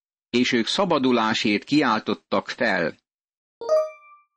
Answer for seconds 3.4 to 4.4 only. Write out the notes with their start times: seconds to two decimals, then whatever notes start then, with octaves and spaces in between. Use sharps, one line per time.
3.61 A#4
3.69 D#5
3.76 D6